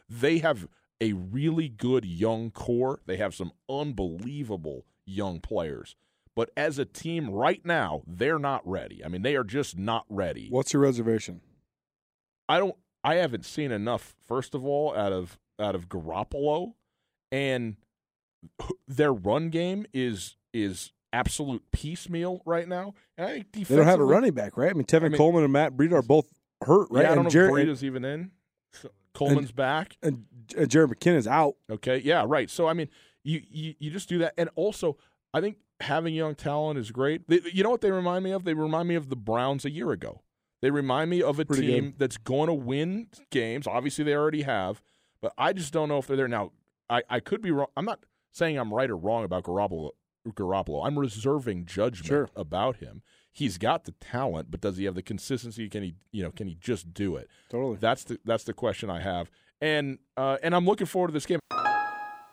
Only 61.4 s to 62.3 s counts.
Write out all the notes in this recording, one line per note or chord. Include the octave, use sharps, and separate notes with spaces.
D#6
E6
G#5